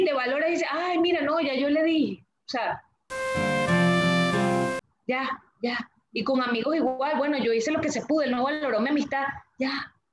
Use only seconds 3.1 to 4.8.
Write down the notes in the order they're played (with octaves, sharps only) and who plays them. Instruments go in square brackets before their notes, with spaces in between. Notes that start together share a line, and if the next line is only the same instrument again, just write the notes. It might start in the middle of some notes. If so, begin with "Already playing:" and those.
Already playing: [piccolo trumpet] C5
[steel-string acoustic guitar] D3 G3 A#3
[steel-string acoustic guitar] C3 F3 C4 [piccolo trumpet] D5
[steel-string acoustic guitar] C3 F3 C4
[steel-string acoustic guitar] C3 G3 C4 F4 G#4 [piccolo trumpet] C5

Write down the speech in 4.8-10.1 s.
ya, ya. Y con amigos igual, bueno, yo hice lo que se pudo, él no valoró mi amistad, ya,